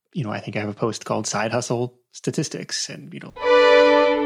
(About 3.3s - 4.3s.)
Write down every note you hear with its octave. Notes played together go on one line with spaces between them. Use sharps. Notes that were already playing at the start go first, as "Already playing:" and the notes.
D4 A4 B4 D5